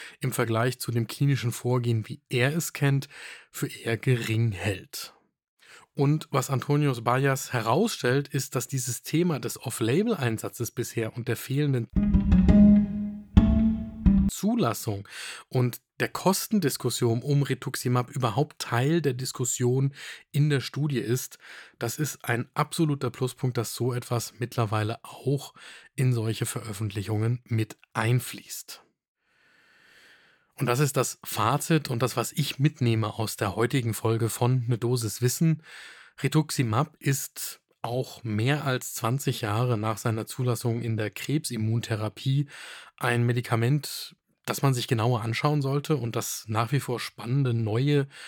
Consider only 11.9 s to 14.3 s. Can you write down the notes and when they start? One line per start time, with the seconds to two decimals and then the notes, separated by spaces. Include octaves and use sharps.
11.96 G#3
12.14 G3
12.32 F#3
12.48 G#3
13.37 A3
14.06 G3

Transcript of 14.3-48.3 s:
Zulassung und der Kostendiskussion um Rituximab überhaupt Teil der Diskussion in der Studie ist. Das ist ein absoluter Pluspunkt, dass so etwas mittlerweile auch in solche Veröffentlichungen mit einfließt. Und das ist das Fazit und das, was ich mitnehme aus der heutigen Folge von Ne Dosis Wissen. Rituximab ist auch mehr als 20 Jahre nach seiner Zulassung in der Krebsimmuntherapie ein Medikament, das man sich genauer anschauen sollte und das nach wie vor spannende neue